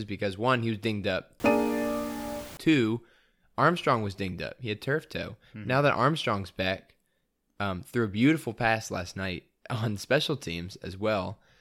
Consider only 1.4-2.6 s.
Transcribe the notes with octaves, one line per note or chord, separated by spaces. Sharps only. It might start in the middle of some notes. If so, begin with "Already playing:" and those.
A#3 D4 G#4 D5 D#7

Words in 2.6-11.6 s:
Two, Armstrong was dinged up. He had turf toe. Now that Armstrong's back, um, threw a beautiful pass last night on special teams as well.